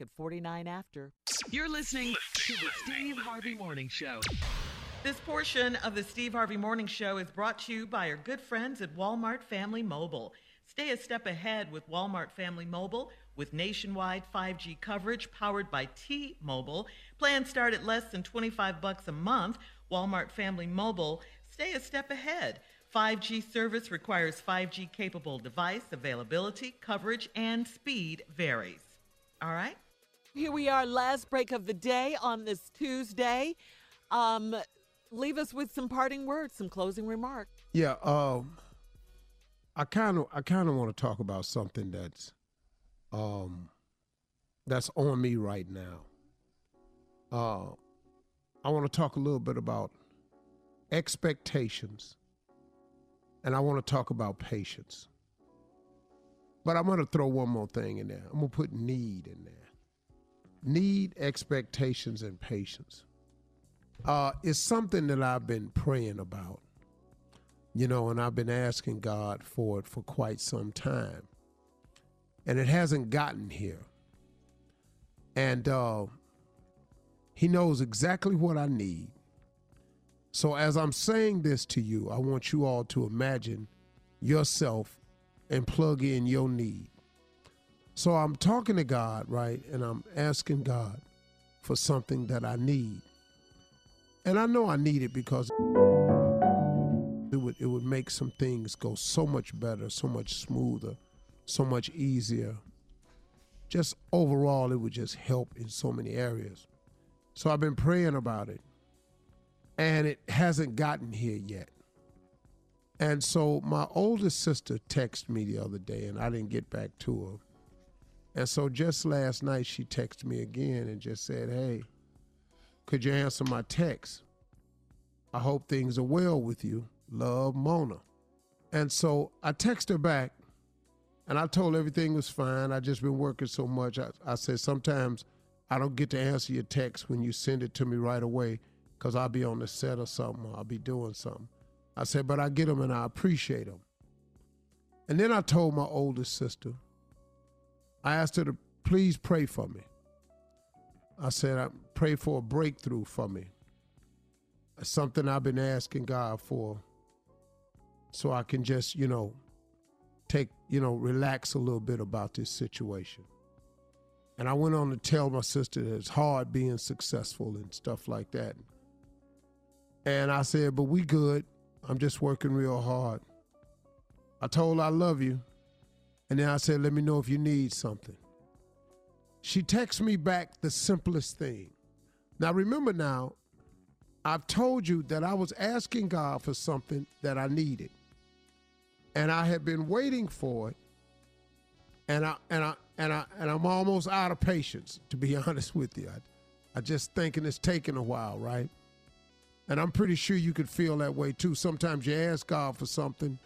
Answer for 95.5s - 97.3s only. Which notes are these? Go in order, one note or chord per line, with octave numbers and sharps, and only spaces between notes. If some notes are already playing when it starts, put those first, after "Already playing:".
Already playing: A4
B1
G2 B4
D3
A1 C#5
A1
G2 F#5
D3
A1
A1